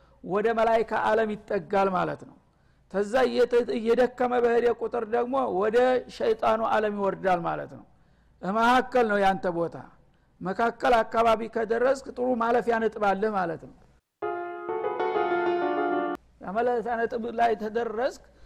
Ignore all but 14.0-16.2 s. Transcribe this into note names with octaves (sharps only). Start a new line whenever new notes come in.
F4 G#4
F#4 A4
G#4 B4
F#4 A4
F4 G#4
F4
F4
D4 F#4
F4 G#4
D4 F#4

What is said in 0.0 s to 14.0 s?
ወደ መላይካ አለም ይጠጋል ማለት ነው። ተዛ እየደከመ በሄደ ቁጥር ደግሞ ወደ ሸይጣኑ አለም ይወርዳል ማለት ነው። መካከል ነው ያንተ ቦታ። መካከል አካባቢ ከደረስክ ጥሩ ማለፊያ ነጥብ አለህ ማለት ነው።